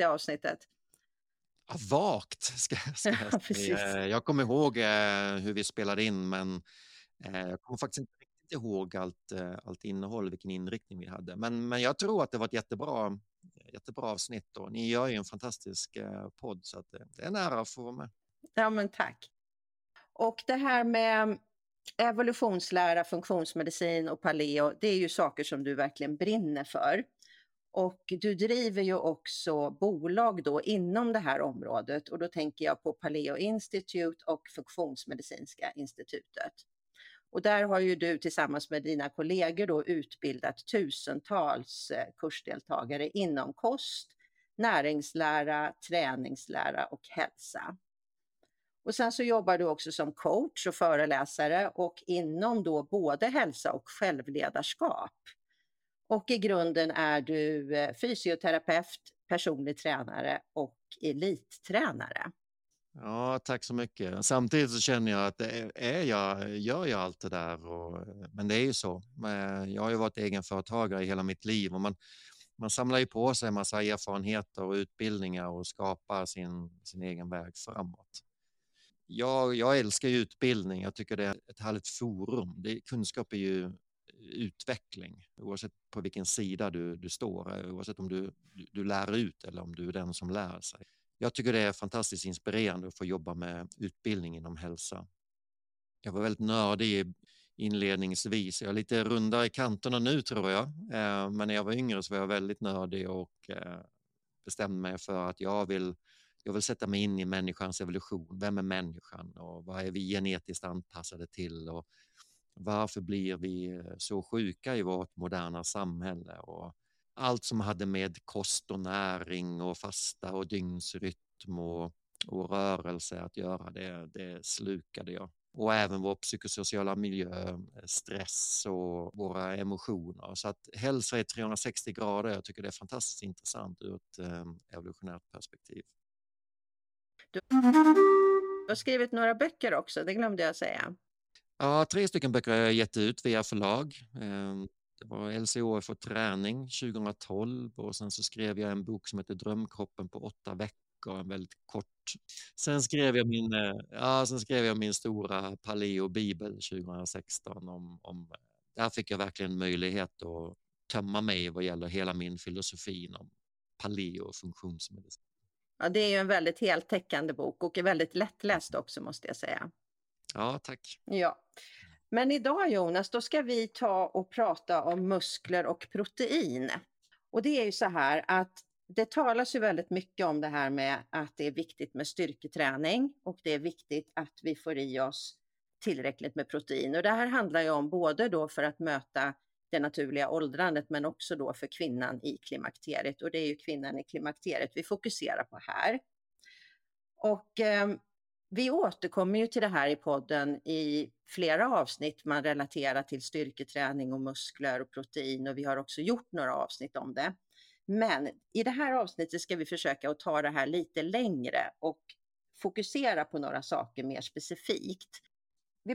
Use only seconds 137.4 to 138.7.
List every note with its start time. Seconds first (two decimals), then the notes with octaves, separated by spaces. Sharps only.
137.51 C4
137.62 B3
137.73 D#4
137.84 D#4
137.95 G4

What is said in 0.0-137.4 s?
avsnittet? Ja, vagt, ska, ska jag säga. jag kommer ihåg eh, hur vi spelade in, men eh, jag kommer faktiskt inte riktigt ihåg allt, eh, allt innehåll, vilken inriktning vi hade. Men, men jag tror att det var ett jättebra, jättebra avsnitt och ni gör ju en fantastisk podd, så att det är en ära att få vara med. Ja, men tack. Och det här med evolutionslära, funktionsmedicin och paleo, det är ju saker som du verkligen brinner för. Och du driver ju också bolag då inom det här området och då tänker jag på Paleo Institute och Funktionsmedicinska institutet. Och där har ju du tillsammans med dina kollegor då utbildat tusentals eh, kursdeltagare inom kost, näringslära, träningslära och hälsa. Och sen så jobbar du också som coach och föreläsare och inom då både hälsa och självledarskap. Och i grunden är du eh, fysioterapeut, personlig tränare och elittränare. Ja, tack så mycket. Samtidigt så känner jag att är, är jag, gör jag allt det där? Och, men det är ju så. Jag har ju varit egenföretagare i hela mitt liv och man, man samlar ju på sig en massa erfarenheter och utbildningar och skapar sin, sin egen väg framåt. Jag, jag älskar utbildning. Jag tycker det är ett härligt forum. Det, kunskap är ju utveckling oavsett på vilken sida du, du står, eh, oavsett om du, du, du lär ut eller om du är den som lär sig. Jag tycker det är fantastiskt inspirerande att få jobba med utbildning inom hälsa. Jag var väldigt nördig inledningsvis. Jag är lite rundare i kanterna nu tror jag, eh, men när jag var yngre så var jag väldigt nördig och eh, bestämde mig för att jag vill jag vill sätta mig in i människans evolution. Vem är människan och vad är vi genetiskt anpassade till och varför blir vi eh, så sjuka i vårt moderna samhälle? Och allt som hade med kost och näring och fasta och dygnsrytm och, och rörelse att göra, det, det slukade jag. Och även vår psykosociala miljö, eh, stress och våra emotioner. Så att hälsa i 360 grader. Jag tycker det är fantastiskt intressant ur ett eh, evolutionärt perspektiv. Du